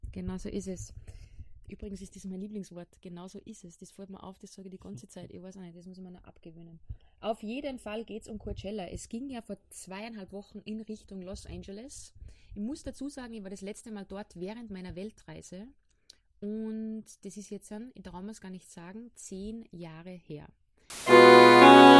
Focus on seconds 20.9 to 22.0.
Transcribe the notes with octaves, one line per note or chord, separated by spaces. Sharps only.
B2 G#3 B3 F4 F#4 B4
C#4